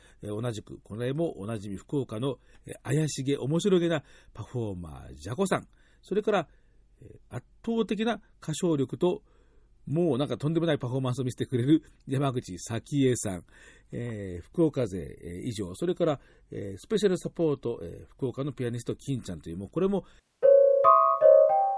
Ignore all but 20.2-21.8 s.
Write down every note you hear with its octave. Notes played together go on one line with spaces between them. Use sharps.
A#4 C5 C#5
E5 C6 C#6 D#6
C5 C#5 D#5
G5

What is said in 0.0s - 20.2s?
同じく、これもおなじみ福岡の怪しげ、面白げなパフォーマー、ジャコさん、それから圧倒的な歌唱力ともうなんかとんでもないパフォーマンスを見せてくれる山口咲恵さん、えー、福岡勢、えー、以上、それから、えー、スペシャルサポート、えー、福岡のピアニスト金ちゃんという、もうこれも、